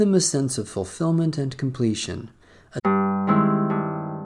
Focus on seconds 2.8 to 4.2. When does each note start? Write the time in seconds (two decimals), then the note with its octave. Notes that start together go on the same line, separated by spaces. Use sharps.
2.85 G2
3.27 D#3 G#3 C4 E4
3.70 G2